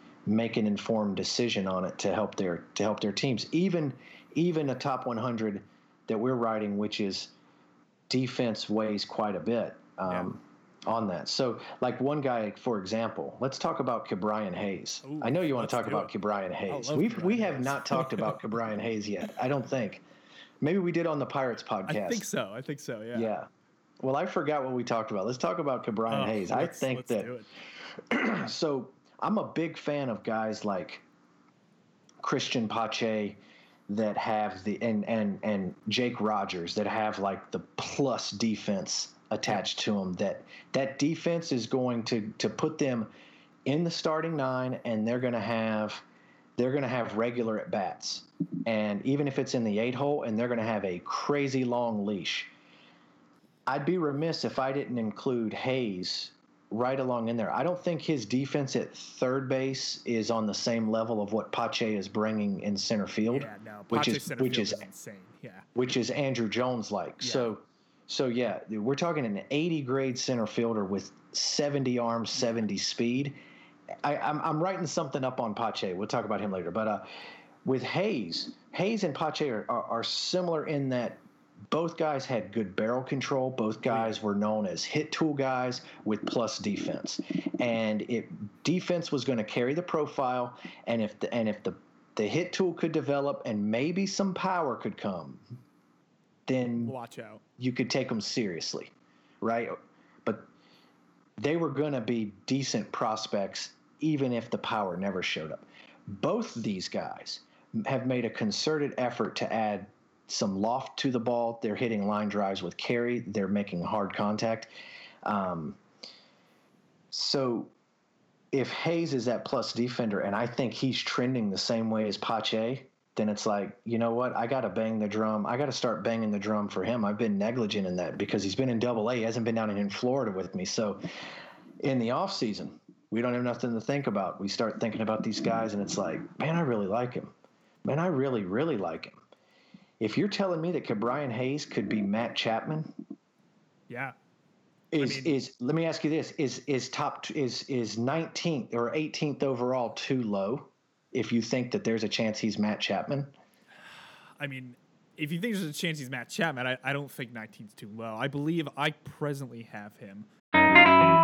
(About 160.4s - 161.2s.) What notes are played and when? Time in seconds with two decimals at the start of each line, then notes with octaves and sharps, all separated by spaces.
160.54 F#2 D#4
160.70 F#2
160.75 F4
160.85 F#2 E4
161.01 E3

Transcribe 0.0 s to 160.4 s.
make an informed decision on it to help their to help their teams. Even even a top 100 that we're writing, which is defense weighs quite a bit um, on that. So, like one guy, for example, let's talk about Ke'Bryan Hayes. Ooh, I know you want to talk about. Ke'Bryan Hayes. We've we Ke'Bryan have not talked about Ke'Bryan Hayes yet. I don't think. Maybe we did on the Pirates podcast. I think so. I think so. Yeah. Yeah. Well, I forgot what we talked about. Let's talk about Ke'Bryan Oh, Hayes. I think that so I'm a big fan of guys like Cristian Pache that have the and and and Jake Rogers that have like the plus defense attached to them that that defense is going to to put them in the starting nine and they're going to have they're going to have regular at bats and even if it's in the eight hole and they're going to have a crazy long leash I'd be remiss if I didn't include Hayes right along in there. I don't think his defense at third base is on the same level of what Pache is bringing in center field, Yeah, no. which is which field is insane. Yeah. which is Andruw Jones like. So, so yeah, we're talking an 80 grade center fielder with 70 arms, 70 speed. I, I'm, I'm writing something up on Pache. We'll talk about him later. But uh, with Hayes, Hayes and Pache are, are, are similar in that both guys had good barrel control. Both guys were known as hit tool guys with plus defense. And if defense was going to carry the profile, and if the, and if the the hit tool could develop and maybe some power could come, then Watch out. you could take them seriously, right? But they were going to be decent prospects even if the power never showed up. Both these guys have made a concerted effort to add some loft to the ball. They're hitting line drives with carry. They're making hard contact. Um, so if Hayes is that plus defender, and I think he's trending the same way as Pache, then it's like, you know what? I got to bang the drum. I got to start banging the drum for him. I've been negligent in that because he's been in double A. He hasn't been down in Florida with me. So in the off season, we don't have nothing to think about. We start thinking about these guys, and it's like, man, I really like him. Man, I really, really like him. If you're telling me that Brian Hayes could be Matt Chapman, Yeah. is mean- is let me ask you this: is is top is is 19th or 18th overall too low? If you think that there's a chance he's Matt Chapman, I mean, if you think there's a chance he's Matt Chapman, I, I don't think 19's too low. I believe I presently have him.